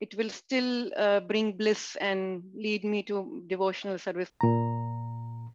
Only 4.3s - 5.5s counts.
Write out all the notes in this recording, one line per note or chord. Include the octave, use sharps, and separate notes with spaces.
A#2 A#5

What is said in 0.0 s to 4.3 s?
it will still uh, bring bliss and lead me to devotional service.